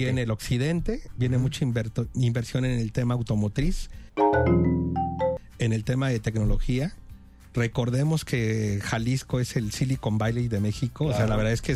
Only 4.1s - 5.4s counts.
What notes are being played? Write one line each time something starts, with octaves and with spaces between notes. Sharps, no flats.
D#4 G#4 C#5 F5 G#5 A#5
E2 B2 C5 C#5 A5 F#6
E3 F#3 C4 C#4 F4
C4
G5
C5 A5